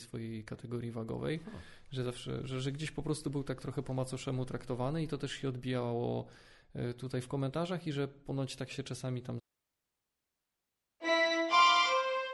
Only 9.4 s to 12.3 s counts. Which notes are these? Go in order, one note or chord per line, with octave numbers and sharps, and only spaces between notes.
E4 B6
F5 B5 C6 D6 F6
C5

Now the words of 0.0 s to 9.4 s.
swojej kategorii wagowej, że zawsze, że, że gdzieś po prostu był tak trochę po macoszemu traktowany i to też się odbijało e, tutaj w komentarzach i że ponoć tak się czasami tam